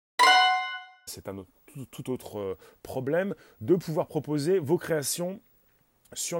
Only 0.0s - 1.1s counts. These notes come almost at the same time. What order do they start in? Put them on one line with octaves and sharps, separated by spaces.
B5 C6 F#5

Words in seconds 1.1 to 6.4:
c'est un tout autre euh, problème, de pouvoir proposer vos créations sur